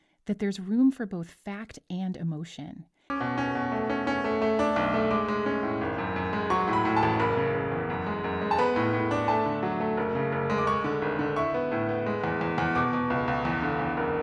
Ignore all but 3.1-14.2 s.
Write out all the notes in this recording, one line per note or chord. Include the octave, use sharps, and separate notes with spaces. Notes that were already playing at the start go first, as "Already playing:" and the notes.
Already playing: C#4 D6
B2
C#4
B2
A3
C#4
C#4
A3
A3
D4
B1
A3
G#3 D6
G#3
C#4
A2
G#1
F#2
F#2
G#3
F#3 C#6
A2
B5
A2
A5
A1
F#1 B5
C#3
F#1
E2
F#2
G#3
F#2
G#3
A5
B3 B5
A2
A2
D4
A3 A5
D3
F#3
A3
F#1
C#3
F#1
G#3
D6
G#3 C#6
D3
G#1
D3
E4 C#6
B3
A2
B3
G#3
E2
E2
E2
B2 D6
B2
C#2
C#2
E2
D3
E2
F#1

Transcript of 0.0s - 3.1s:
that there's room for both fact and emotion,